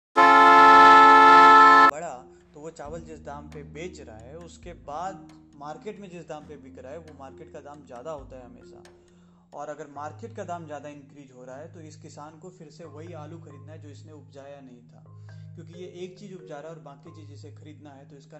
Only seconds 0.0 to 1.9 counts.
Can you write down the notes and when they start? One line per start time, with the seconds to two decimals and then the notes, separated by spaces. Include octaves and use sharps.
0.17 C#4 F4 A4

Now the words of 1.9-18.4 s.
बढ़ा तो वो चावल जिस दाम पे बेच रहा है, उसके बाद मार्केट में जिस दाम पे बिक रहा है, वो मार्केट का दाम ज़्यादा होता है हमेशा। और अगर मार्केट का दाम ज़्यादा इंक्रीज हो रहा है तो इस किसान को फिर से वही आलू खरीदना है जो इसने उपजाया नहीं था। क्योंकि ये एक चीज़ उपजा रहा है और बाकी चीज़ इसे खरीदना है तो इसका